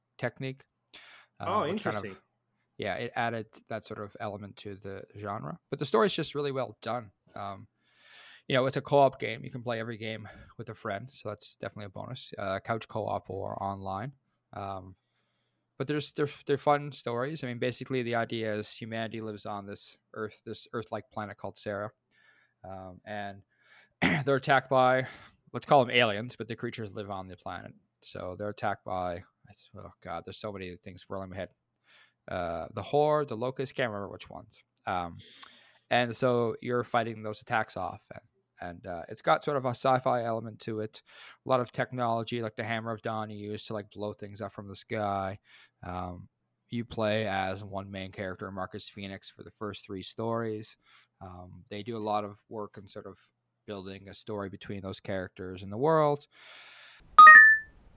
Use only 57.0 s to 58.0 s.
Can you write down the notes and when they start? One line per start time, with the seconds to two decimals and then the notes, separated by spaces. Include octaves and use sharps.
57.19 D#6
57.27 A#6
57.35 A6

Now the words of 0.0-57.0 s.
technique. Um, oh, interesting. Kind of, yeah, it added that sort of element to the genre. But the story is just really well done. Um, you know, it's a co-op game. You can play every game with a friend, so that's definitely a bonus. Uh, couch co-op or online. Um, but there's they're, they're fun stories. I mean, basically the idea is humanity lives on this Earth, this Earth-like planet called Sera, um, and they're attacked by let's call them aliens, but the creatures live on the planet. So they're attacked by oh god, there's so many things swirling in my head. Uh, the horde, the locust, can't remember which ones. Um, and so you're fighting those attacks off, and and uh, it's got sort of a sci-fi element to it. A lot of technology, like the Hammer of Dawn, you use to like blow things up from the sky. Um, you play as one main character, Marcus Fenix, for the first three stories. Um, they do a lot of work in sort of building a story between those characters and the world.